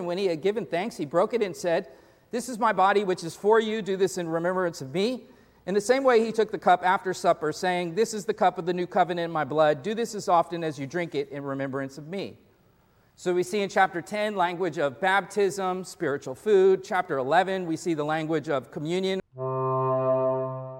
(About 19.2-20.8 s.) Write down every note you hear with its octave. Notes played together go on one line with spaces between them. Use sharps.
C3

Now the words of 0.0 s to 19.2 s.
and when he had given thanks, he broke it and said, This is my body, which is for you. Do this in remembrance of me. In the same way, he took the cup after supper, saying, This is the cup of the new covenant in my blood. Do this as often as you drink it in remembrance of me. So we see in chapter 10 language of baptism, spiritual food. Chapter 11, we see the language of communion